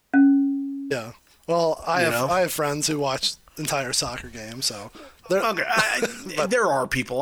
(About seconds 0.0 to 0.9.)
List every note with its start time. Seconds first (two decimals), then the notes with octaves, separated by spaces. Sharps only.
0.14 C#4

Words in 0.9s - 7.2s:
yeah. Well, I You have know? I have friends who watch entire soccer games, so they're, Okay, I, there are people.